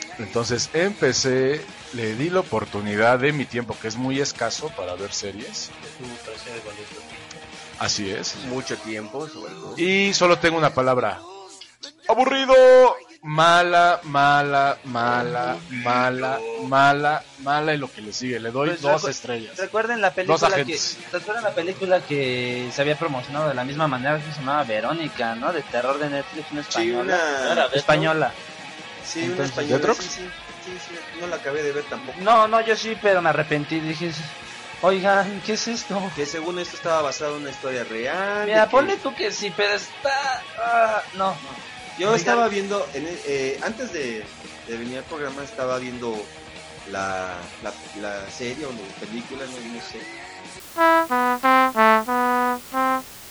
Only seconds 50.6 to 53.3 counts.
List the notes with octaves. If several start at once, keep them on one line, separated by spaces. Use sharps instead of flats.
E4
B3
C4
A3
B3
C4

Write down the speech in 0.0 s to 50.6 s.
Entonces empecé, le di la oportunidad de mi tiempo, que es muy escaso para ver series. Así es. Mucho tiempo, sobre todo. Y solo tengo una palabra. Aburrido. Mala, mala, mala, mala, mala, mala y lo que le sigue. Le doy Pues, dos recu- estrellas. ¿Recuerden la película que agentes. ¿Recuerdan la película que se había promocionado de la misma manera que se llamaba Verónica, ¿no? De terror de Netflix, una Sí, española. una, Española. sí, una española. ¿Detrox? Sí, sí, no la acabé de ver tampoco. No, no, yo sí, pero me arrepentí, dije, "Oigan, ¿qué es esto?" Que según esto estaba basado en una historia real. Mira, que- ponle tú que sí, pero está ah, no. Yo Oigan. estaba viendo, en el- eh, antes de, de venir al programa, estaba viendo la, la, la serie o la película, no, no sé.